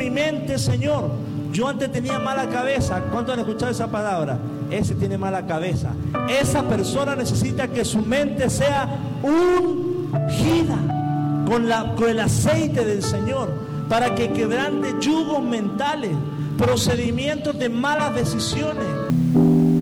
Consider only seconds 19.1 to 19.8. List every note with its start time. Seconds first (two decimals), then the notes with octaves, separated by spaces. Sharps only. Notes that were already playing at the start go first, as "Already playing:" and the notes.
Already playing: C3 E3 B3
19.35 E3 B3 D4 G4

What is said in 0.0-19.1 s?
mi mente, Señor. Yo antes tenía mala cabeza. ¿Cuántos han escuchado esa palabra? Ese tiene mala cabeza. Esa persona necesita que su mente sea ungida con, con el aceite del Señor para que quebrante yugos mentales, procedimientos de malas decisiones,